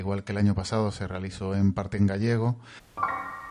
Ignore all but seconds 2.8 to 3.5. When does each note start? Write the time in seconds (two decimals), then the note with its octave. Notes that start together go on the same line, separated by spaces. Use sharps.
2.97 D6
3.03 C#6
3.08 A#6